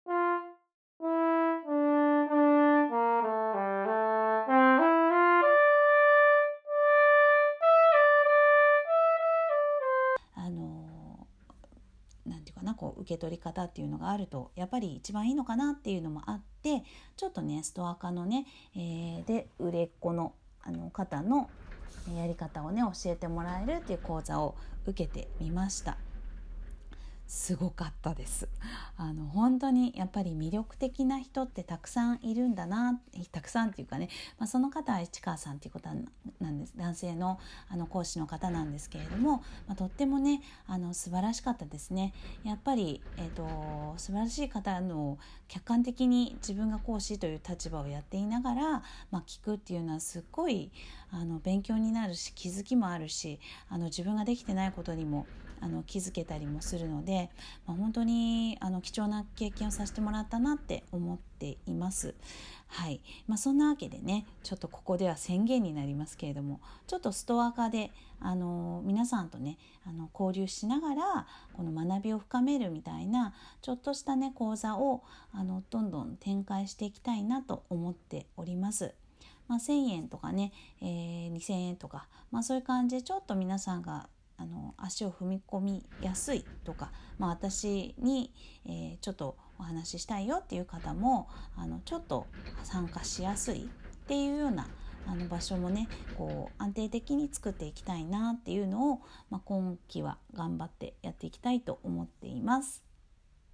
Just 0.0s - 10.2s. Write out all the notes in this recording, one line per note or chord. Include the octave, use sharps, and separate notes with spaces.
F4
E4
D4
D4
A#3
A3
G3
A3
C4
E4
F4
D5
D5
E5
D5
D5
E5
E5
D5
C5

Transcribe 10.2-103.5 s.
あのなんていうかなこう受け取り方っていうのがあるとやっぱり一番いいのかなっていうのもあってちょっとねストア化のね、えー、で売れっ子のあの方のやり方をね教えてもらえるっていう講座を受けてみました。すごかったです。あの本当にやっぱり魅力的な人ってたくさんいるんだなたくさんっていうかね、まあ、その方は市川さんっていうことなんです男性のあの講師の方なんですけれども、まあ、とってもねあの素晴らしかったですね。やっぱり、えーと、素晴らしい方の客観的に自分が講師という立場をやっていながら、まあ、聞くっていうのはすっごいあの勉強になるし気づきもあるしあの自分ができてないことにもあの気づけたりもするので、まあ、本当にあの貴重な経験をさせてもらったなって思っています。はいまあ、そんなわけでねちょっとここでは宣言になりますけれどもちょっとストア化であの皆さんとねあの交流しながらこの学びを深めるみたいなちょっとしたね講座をあのどんどん展開していきたいなと思っております。まあ、1,000円とかね、えー、2,000円とか、まあ、そういう感じでちょっと皆さんがあの足を踏み込みやすいとか、まあ、私に、えー、ちょっとお話ししたいよっていう方もあのちょっと参加しやすいっていうようなあの場所もねこう安定的に作っていきたいなっていうのを、まあ、今期は頑張ってやっていきたいと思っています。